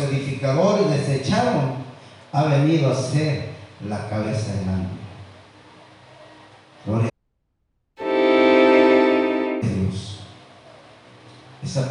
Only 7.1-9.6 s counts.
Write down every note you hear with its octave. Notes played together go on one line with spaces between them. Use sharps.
C4 D#4 E4 G4 A4 C5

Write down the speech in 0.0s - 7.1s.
edificadores desecharon ha venido a ser la cabeza del ángel. Gloria